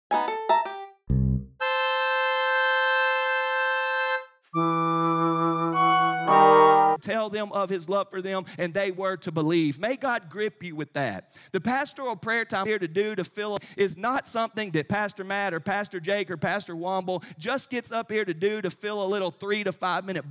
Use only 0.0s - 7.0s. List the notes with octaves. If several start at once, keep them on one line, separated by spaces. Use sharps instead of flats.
B3 D#4 G#5
A4
E5 A5 A#5
G4
C2
C5 A5 E6 G6
E3 D6
F#5 C#6
D#3 G3 D#4 G4 A#4 C#6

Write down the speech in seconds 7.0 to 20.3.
tell them of his love for them and they were to believe. May God grip you with that. The pastoral prayer time here to do to fill is not something that Pastor Matt or Pastor Jake or Pastor Womble just gets up here to do to fill a little three to five minute